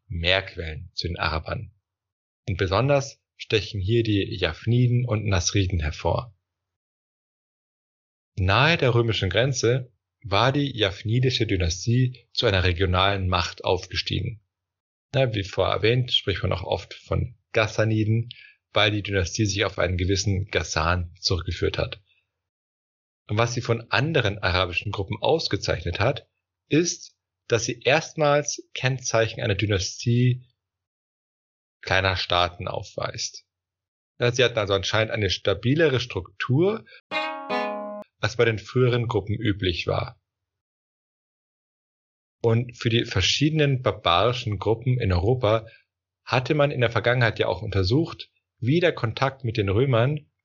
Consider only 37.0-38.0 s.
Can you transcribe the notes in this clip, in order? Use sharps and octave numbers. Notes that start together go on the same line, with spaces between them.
C#4 D#4
G#3 B3